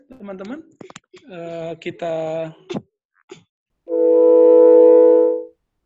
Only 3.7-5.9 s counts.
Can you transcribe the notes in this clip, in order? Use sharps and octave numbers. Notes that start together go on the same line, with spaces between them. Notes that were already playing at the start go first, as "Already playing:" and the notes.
E4 A4 B4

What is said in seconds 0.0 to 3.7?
teman-teman. Uh, kita